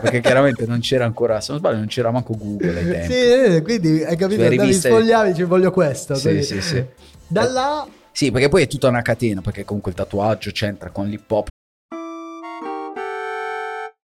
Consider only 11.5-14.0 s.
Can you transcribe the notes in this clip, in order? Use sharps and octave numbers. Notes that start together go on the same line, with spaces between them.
E4 D6
F5 A#5 C#6
D#4 G4 A#4 C#6
G4 A4 F#5 G5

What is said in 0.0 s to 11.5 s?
Perché chiaramente non c'era ancora, se non sbaglio, non c'era manco Google ai tempi. Sì, eh, quindi hai capito, andavi riviste... sfogliavi, ci voglio questo. Sì, sì, sì. Da là... Sì, perché poi è tutta una catena, perché comunque il tatuaggio c'entra con l'hip hop,